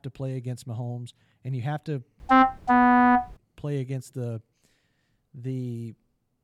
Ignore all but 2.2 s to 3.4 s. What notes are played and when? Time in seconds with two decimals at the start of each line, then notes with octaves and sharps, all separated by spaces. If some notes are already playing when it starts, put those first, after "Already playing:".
2.30 C4
2.68 B3